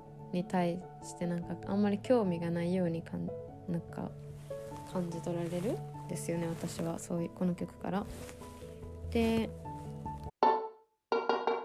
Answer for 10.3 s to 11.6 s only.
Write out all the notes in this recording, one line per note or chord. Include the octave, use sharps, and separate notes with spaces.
A4
A#4
A#4
A#4